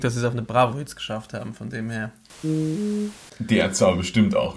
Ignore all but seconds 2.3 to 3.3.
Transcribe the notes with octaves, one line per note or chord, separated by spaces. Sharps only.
D#3
G#3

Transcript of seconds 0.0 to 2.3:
dass sie es auf eine Bravo jetzt geschafft haben, von dem her.